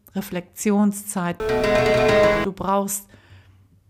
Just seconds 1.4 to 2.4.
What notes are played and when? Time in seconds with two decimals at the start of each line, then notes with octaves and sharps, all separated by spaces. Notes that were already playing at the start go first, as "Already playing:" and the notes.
Already playing: A3
1.49 B2
1.63 B2 G#3
1.75 B2 A3
1.86 G#3
1.94 B2 A3
2.08 A2 G#3
2.23 E3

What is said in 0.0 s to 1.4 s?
Reflexionszeit.